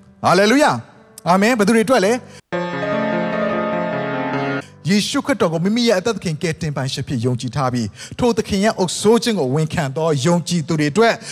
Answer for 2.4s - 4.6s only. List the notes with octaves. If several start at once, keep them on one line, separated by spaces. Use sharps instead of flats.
F3 C#5
C#3
D#5
A3 D5
F3
A3 D#5
D5
F3 D#5
F3
C#3
C4
C#3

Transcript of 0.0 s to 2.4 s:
ဟာလေလုယာအာမင်ဘယ်သူတွေအတွက်လဲ